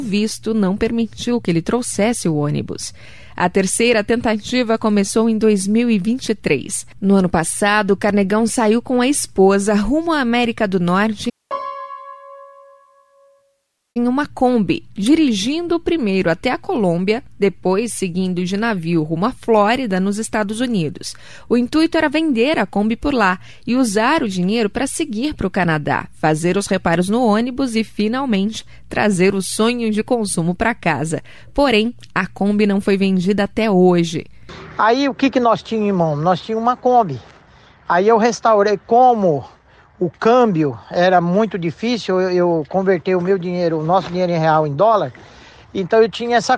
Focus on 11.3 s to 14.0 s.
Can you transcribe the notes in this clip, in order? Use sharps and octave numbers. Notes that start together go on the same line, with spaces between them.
C#5 C6 C#6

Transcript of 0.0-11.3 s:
visto não permitiu que ele trouxesse o ônibus. A terceira tentativa começou em 2023. No ano passado, Carnegão saiu com a esposa rumo à América do Norte